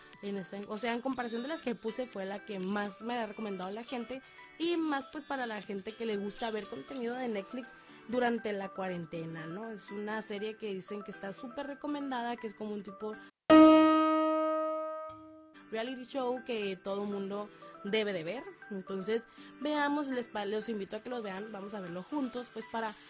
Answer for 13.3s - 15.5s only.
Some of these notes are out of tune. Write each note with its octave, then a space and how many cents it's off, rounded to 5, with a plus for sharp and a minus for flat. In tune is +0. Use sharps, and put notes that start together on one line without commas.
D#4 +15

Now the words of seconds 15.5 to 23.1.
reality show que todo mundo debe de ver. Entonces, veamos, les, les invito a que lo vean, vamos a verlo juntos, pues para